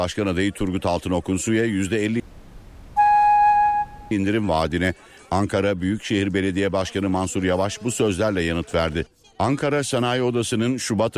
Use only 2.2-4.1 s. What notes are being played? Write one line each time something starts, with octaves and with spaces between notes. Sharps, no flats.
G#5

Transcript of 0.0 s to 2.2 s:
Başkan adayı Turgut Altınok'un suya %50